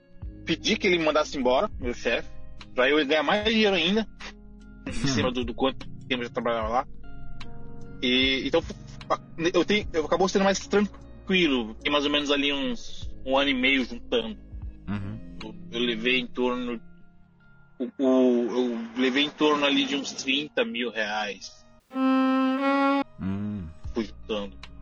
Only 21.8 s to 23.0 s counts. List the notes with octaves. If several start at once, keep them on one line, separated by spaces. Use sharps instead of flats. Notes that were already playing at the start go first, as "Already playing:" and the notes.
C4
C#4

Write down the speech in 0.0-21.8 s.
pedi que ele me mandasse embora, meu chefe, para eu ganhar mais dinheiro ainda, em cima do, do quanto tempo eu já trabalhava lá. E, então eu tenho, eu acabou sendo mais tranquilo. Tem mais ou menos ali uns um ano e meio juntando. Uhum. Eu, eu, levei em torno. O, o, eu levei em torno ali de uns 30 mil reais.